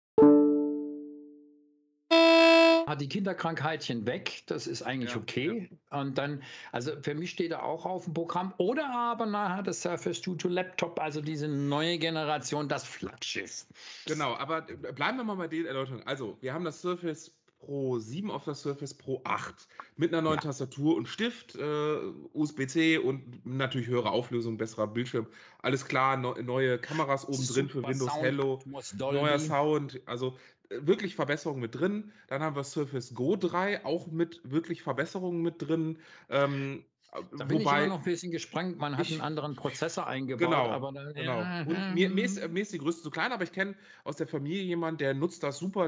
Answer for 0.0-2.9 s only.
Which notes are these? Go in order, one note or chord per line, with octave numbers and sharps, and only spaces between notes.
D4 A4
E4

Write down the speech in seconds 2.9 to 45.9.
hat die Kinderkrankheitchen weg. Das ist eigentlich ja, okay. Und dann, also für mich steht er auch auf dem Programm. Oder aber nachher das Surface Studio Laptop, also diese neue neue Generation das Flaggschiff. Genau, aber bleiben wir mal bei den Erläuterungen. Also, wir haben das Surface Pro 7 auf das Surface Pro 8 mit einer neuen ja. Tastatur und Stift, äh, USB-C und natürlich höhere Auflösung, besserer Bildschirm. Alles klar, no, neue Kameras oben drin für Windows Sound, Hello, neuer Sound, also äh, wirklich Verbesserungen mit drin. Dann haben wir Surface Go 3 auch mit wirklich Verbesserungen mit drin. Ähm, da bin Wobei, ich immer noch ein bisschen gesprengt. Man hat ich, einen anderen Prozessor eingebaut. Genau, aber dann, genau. Ja, und mir, mir, ist, mir ist die Größe zu klein, aber ich kenne aus der Familie jemanden, der nutzt das super.